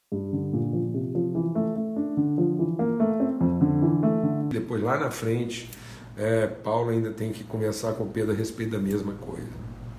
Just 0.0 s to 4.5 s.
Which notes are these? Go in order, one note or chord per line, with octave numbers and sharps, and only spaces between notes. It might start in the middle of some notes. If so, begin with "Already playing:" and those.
G2
D3
A#2
F3
C3
F3
E3
A3
A3
D4
D3
F3
E3
A#3
A3
C4
F2
D3
E3
A3
D3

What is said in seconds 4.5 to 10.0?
Depois, lá na frente, é, Paulo ainda tem que conversar com Pedro a respeito da mesma coisa.